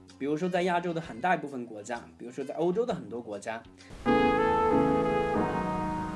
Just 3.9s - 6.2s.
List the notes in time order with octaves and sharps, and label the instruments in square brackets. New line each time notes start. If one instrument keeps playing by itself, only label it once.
[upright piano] E2 C#3 E3 A3 [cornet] G#4
[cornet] A4
[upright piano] E2 C#3 E3 A3 [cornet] G#4
[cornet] G#4
[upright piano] G#2 D#3 F#3 [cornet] D#4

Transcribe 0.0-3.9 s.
比如说，在亚洲的很大一部分国家，比如说在欧洲的很多国家，